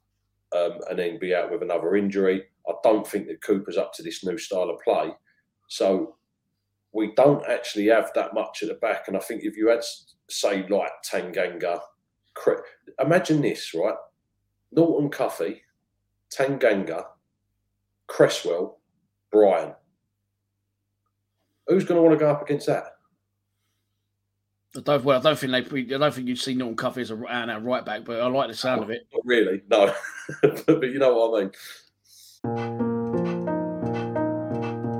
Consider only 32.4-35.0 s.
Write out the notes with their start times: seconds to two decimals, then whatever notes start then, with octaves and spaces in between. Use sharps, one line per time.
32.44 A#2
32.79 A#3
33.13 F3
33.47 D#4
33.82 A#2
34.16 D#4
34.51 A#2
34.84 A#2